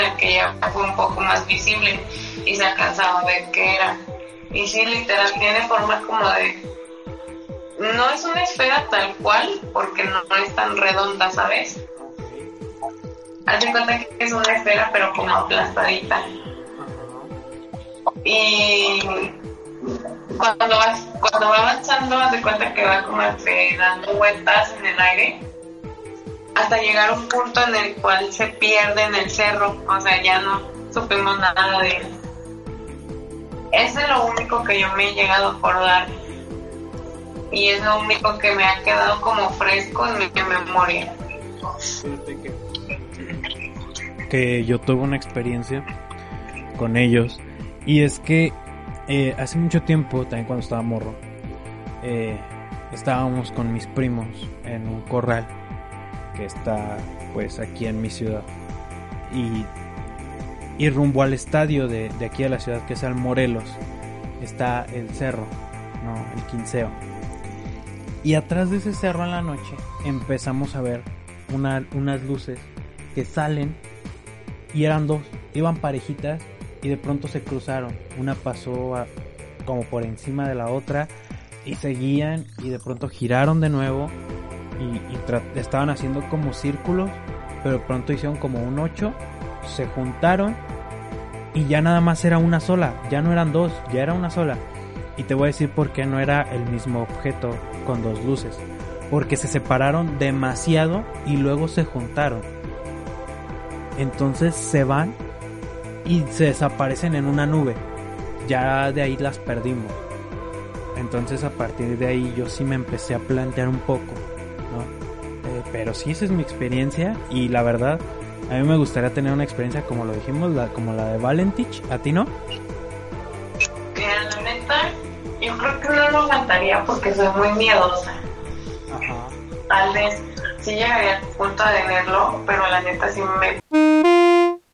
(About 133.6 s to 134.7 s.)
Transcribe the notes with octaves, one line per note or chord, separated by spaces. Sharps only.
D#4
F4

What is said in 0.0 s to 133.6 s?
el que ya fue un poco más visible y se alcanzaba a ver qué era. Y sí, literal, tiene forma como de... No es una esfera tal cual, porque no, es tan redonda, ¿sabes? Haz de cuenta que es una esfera, pero como aplastadita. Y cuando, vas, cuando va avanzando, haz de cuenta que va como dando vueltas en el aire hasta llegar a un punto en el cual se pierde en el cerro, o sea, ya no supimos nada de él. Ese es lo único que yo me he llegado a acordar y es lo único que me ha quedado como fresco en mi memoria. que yo tuve una experiencia con ellos y es que eh, hace mucho tiempo, también cuando estaba morro, eh, estábamos con mis primos en un corral que está pues aquí en mi ciudad y, y rumbo al estadio de, de aquí a la ciudad que es al Morelos está el cerro, no, el Quinceo. Y atrás de ese cerro en la noche empezamos a ver una- unas luces que salen y eran dos, iban parejitas y de pronto se cruzaron. Una pasó como por encima de la otra y seguían y de pronto giraron de nuevo y, y estaban haciendo como círculos, pero de pronto hicieron como un 8, se juntaron y ya nada más era una sola, ya no eran dos, ya era una sola. Y te voy a decir por qué no era el mismo objeto con dos luces. Porque se separaron demasiado y luego se juntaron. Entonces se van y se desaparecen en una nube. Ya de ahí las perdimos. Entonces a partir de ahí yo sí me empecé a plantear un poco. Eh, pero sí, esa es mi experiencia y la verdad, a mí me gustaría tener una experiencia como lo dijimos, la, como la de Valentich, ¿a ti no? Yo creo que no lo aguantaría porque soy muy miedosa. Ajá. Tal vez sí llegaría al punto de verlo, pero la neta sí me